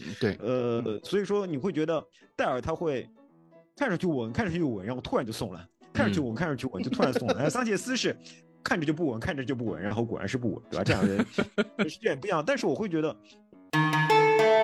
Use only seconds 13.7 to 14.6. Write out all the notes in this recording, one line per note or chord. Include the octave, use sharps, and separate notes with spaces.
D#3
D#3
A4
A3